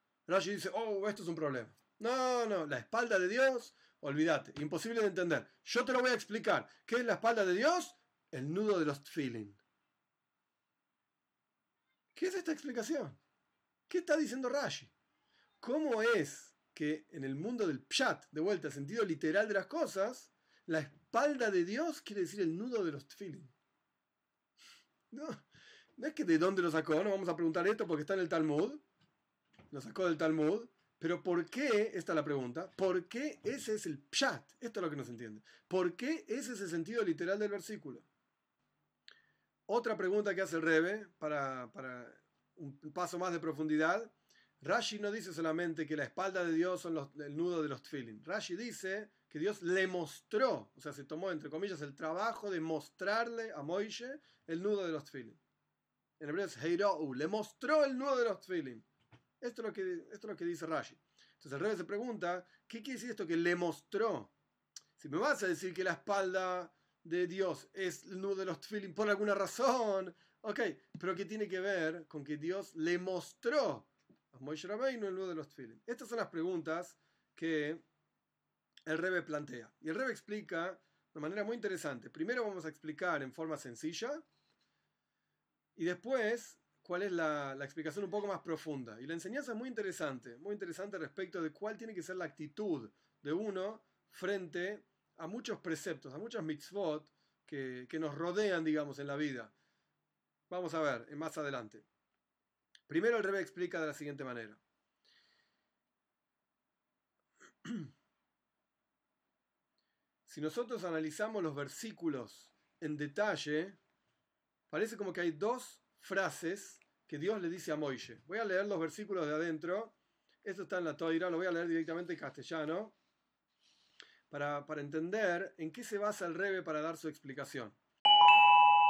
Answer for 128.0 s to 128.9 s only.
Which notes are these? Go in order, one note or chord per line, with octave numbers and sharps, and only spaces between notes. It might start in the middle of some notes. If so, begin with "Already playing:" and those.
G#5 F#7
B5
E7